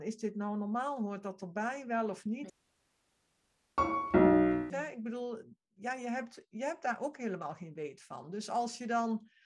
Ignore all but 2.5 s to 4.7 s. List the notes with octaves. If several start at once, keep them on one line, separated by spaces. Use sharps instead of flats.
C#6
B1